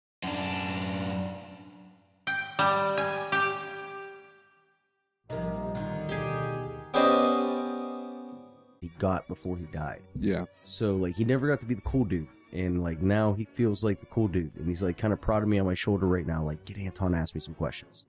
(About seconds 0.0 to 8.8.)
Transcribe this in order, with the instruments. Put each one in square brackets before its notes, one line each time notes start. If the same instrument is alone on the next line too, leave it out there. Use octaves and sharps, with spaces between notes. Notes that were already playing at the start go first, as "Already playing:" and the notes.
[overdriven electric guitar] F#2 D4
[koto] G5
G3
G#5
G4
[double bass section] A#1 F3 G3 [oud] C3 A#3 [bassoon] D#4
[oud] D3 D#3 [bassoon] D#4
[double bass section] D2 B2 [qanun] G4 G#4
[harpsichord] B3 C#4 G4 C5 D5 D#5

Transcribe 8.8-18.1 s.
he got before he died. yeah. So like he never got to be the cool dude, and like now he feels like the cool dude, and he's like kind of proud of me on my shoulder right now. Like, get Anton, ask me some questions.